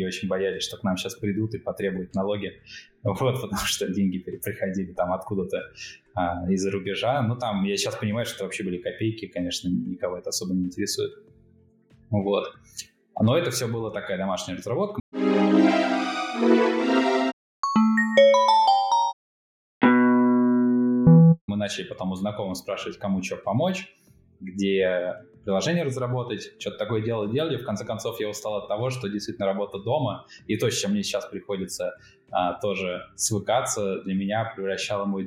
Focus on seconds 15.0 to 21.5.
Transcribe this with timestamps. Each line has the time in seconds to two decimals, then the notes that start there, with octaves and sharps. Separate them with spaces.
15.12 G3 C4 D#4 G#4
15.49 C4 D#4 E4 E5 F5 G5
15.86 F#5 D6 D#6
16.31 A#3 E4 F#4 A4 B4
16.75 C4 G4 E5 F5 A#5
17.63 C#6
17.76 A3
17.97 A#6
18.17 C#5
18.34 B5
18.48 A5
18.67 G5
18.92 A#5
19.83 B2
21.07 E3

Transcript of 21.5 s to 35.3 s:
Мы начали потом у знакомых спрашивать, кому что помочь, где приложение разработать, что-то такое дело делали. В конце концов, я устал от того, что действительно работа дома, и то, с чем мне сейчас приходится а, тоже свыкаться, для меня превращало мой